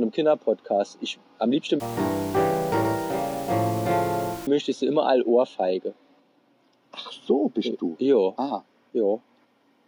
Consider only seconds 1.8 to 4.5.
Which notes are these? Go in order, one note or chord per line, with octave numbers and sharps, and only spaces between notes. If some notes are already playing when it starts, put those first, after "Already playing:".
Already playing: A#2 G3 A#3
G2 E3 A3 A#4
C#3 E3 G3 G4
A2 E3 G3 A#4
A#4
C#3 G3 A#3
A2 F3 A#3
C#3 F3 A3 F4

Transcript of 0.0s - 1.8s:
einem Kinderpodcast. Ich, am liebsten